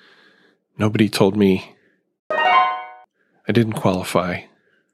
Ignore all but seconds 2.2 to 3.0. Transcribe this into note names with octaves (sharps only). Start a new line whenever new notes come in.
D#5
A#5
F#5
C6